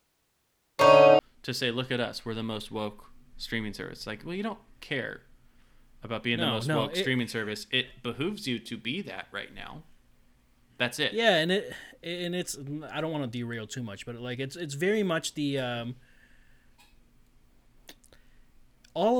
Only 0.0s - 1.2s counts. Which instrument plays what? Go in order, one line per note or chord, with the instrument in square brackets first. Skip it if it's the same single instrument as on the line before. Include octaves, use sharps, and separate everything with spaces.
[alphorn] D3 [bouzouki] C#4 D#4